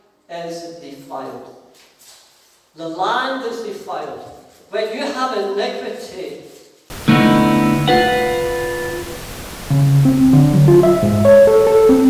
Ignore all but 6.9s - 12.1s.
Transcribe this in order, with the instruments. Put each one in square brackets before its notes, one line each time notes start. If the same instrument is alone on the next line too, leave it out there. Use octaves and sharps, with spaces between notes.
[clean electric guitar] D3 A3 B3 D#4 E4
F4 B4 F#5
[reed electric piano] C#3
C4
C2
D3
F#3
F4
E5
G#2
C#5
A4
A4
C4